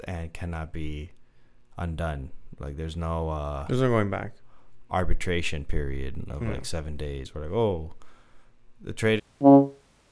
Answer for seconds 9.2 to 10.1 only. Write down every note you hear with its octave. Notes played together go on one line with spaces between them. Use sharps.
C#3